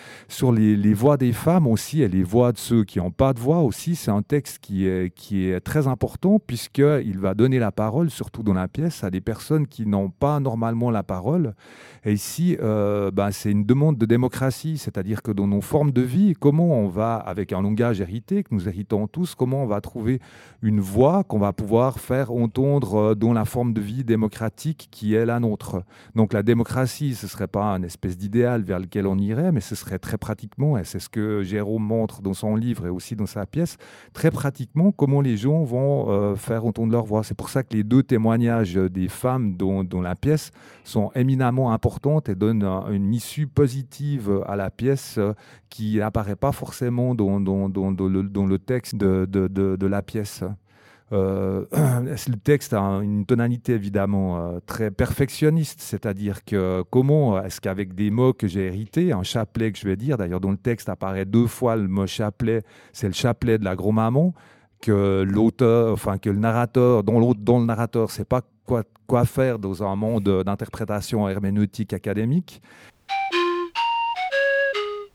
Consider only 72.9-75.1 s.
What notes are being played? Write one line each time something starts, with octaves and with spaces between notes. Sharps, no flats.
G5
F4
A#5
F#5
C#5
G#4